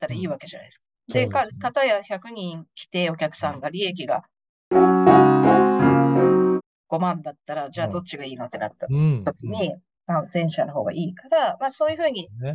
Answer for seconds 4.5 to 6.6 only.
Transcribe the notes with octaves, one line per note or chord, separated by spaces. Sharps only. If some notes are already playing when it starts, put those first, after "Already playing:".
F#3 C#4 F#4
C#3 G#3 D#4 F#4
G#3 C4 F#4
C#3 F3 A#3
F#3 C4 D#4